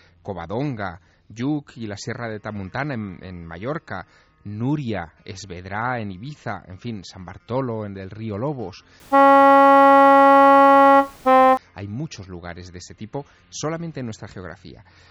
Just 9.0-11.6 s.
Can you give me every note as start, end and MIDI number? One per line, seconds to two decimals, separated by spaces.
9.13 10.99 61
11.26 11.52 60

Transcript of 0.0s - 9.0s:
Covadonga, Yuc y la Sierra de Tamuntana en, Mallorca, Nuria, Esvedra en Ibiza, en fin, San Bartolo en el río Lobos.